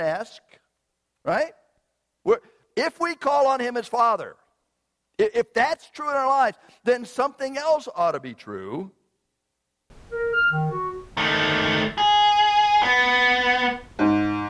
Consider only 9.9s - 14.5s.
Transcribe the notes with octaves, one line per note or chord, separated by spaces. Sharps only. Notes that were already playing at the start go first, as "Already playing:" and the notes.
A#4
F6
D#3
F#4
D#3 A3
G#4
B3
G#2